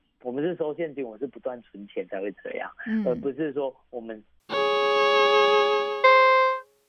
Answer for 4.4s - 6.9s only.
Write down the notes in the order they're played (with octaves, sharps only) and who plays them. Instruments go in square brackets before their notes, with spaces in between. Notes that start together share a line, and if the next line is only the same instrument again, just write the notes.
[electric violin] G#4 C#5
[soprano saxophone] C5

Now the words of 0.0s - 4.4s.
我们是收现金，我是不断存钱才会这样，嗯、而不是说我们。